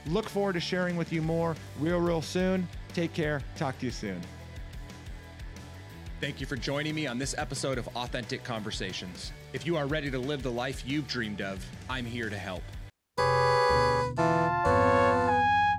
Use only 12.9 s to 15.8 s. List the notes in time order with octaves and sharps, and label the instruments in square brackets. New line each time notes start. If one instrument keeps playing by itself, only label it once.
[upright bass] F1 [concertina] G4 G#4 C#5 [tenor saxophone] B4
[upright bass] E1 D2
[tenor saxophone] E3 [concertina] F4 A5
[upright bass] G#1 F2 [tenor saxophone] B3 [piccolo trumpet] C#5
[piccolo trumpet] G#5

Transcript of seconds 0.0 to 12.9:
Look forward to sharing with you more real, real soon. Take care. Talk to you soon. Thank you for joining me on this episode of Authentic Conversations. If you are ready to live the life you've dreamed of, I'm here to help